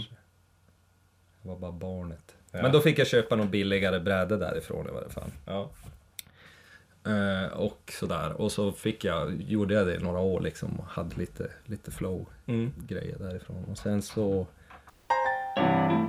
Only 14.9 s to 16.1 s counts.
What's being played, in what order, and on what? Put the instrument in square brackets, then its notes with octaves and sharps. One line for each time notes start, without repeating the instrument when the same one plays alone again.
[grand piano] C5 G#5 A#5
G5 A6
[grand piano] G2 C3 E3 [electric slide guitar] C#5 D5 F#5
[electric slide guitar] A3 E4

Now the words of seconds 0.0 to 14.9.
kanske. Jag var bara barnet. Ja. Men då fick jag köpa någon billigare bräde därifrån i varje fall. Ja. Eh, och sådär. Och så fick jag, gjorde jag det i några år liksom och hade lite, lite flow Mm. grejer därifrån. Och sen så